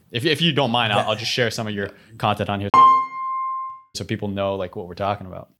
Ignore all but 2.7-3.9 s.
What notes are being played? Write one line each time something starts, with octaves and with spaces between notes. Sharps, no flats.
C6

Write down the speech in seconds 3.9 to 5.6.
so people know like what we're talking about.